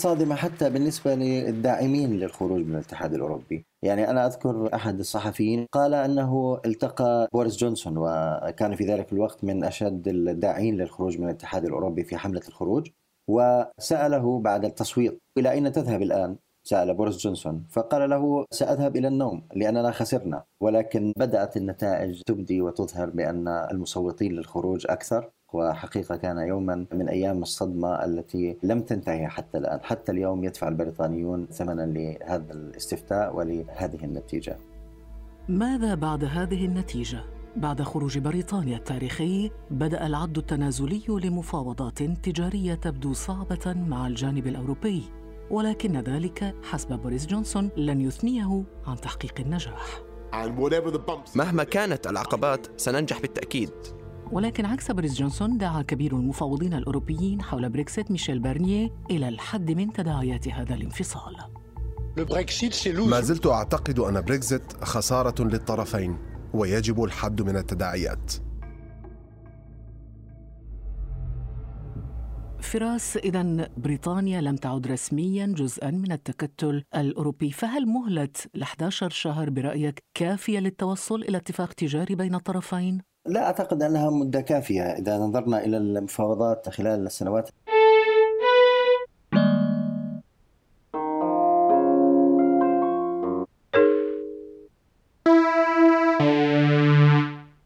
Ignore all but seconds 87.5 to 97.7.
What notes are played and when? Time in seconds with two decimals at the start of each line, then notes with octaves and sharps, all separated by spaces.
87.70 A4
88.43 B4
89.32 D#3 G3 G#3 A#3 D5 D#5
90.94 D#3
91.21 F3
91.69 C#3
92.39 F5
92.61 C5
92.82 C#6
93.23 F#2
93.74 D#4 G#4 A#4 C#5
95.26 E4
96.20 D3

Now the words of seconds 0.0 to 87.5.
صادمة حتى بالنسبة للداعمين للخروج من الاتحاد الأوروبي. يعني أنا أذكر أحد الصحفيين قال أنه التقى بوريس جونسون وكان في ذلك الوقت من أشد الداعين للخروج من الاتحاد الأوروبي في حملة الخروج وسأله بعد التصويت إلى أين تذهب الآن؟ سأل بوريس جونسون فقال له سأذهب إلى النوم لأننا خسرنا ولكن بدأت النتائج تبدي وتظهر بأن المصوتين للخروج أكثر وحقيقة كان يوما من أيام الصدمة التي لم تنتهي حتى الآن حتى اليوم يدفع البريطانيون ثمنا لهذا الاستفتاء ولهذه النتيجة ماذا بعد هذه النتيجة؟ بعد خروج بريطانيا التاريخي بدأ العد التنازلي لمفاوضات تجارية تبدو صعبة مع الجانب الأوروبي ولكن ذلك حسب بوريس جونسون لن يثنيه عن تحقيق النجاح And whatever the bumps. مهما كانت العقبات سننجح بالتأكيد ولكن عكس بوريس جونسون دعا كبير المفاوضين الأوروبيين حول بريكسيت ميشيل بارنييه إلى الحد من تداعيات هذا الانفصال. ما زلت أعتقد أن بريكزيت خسارة للطرفين ويجب الحد من التداعيات فراس إذا بريطانيا لم تعد رسميا جزءا من التكتل الأوروبي فهل مهلة ال 11 شهر برأيك كافية للتوصل إلى اتفاق تجاري بين الطرفين؟ لا أعتقد أنها مدة كافية. إذا نظرنا إلى المفاوضات خلال السنوات